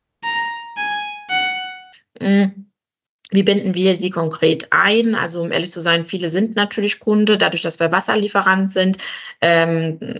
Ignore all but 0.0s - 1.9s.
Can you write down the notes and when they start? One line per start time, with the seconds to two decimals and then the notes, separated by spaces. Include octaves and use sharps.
0.24 A#5
0.77 G#5
1.29 F#5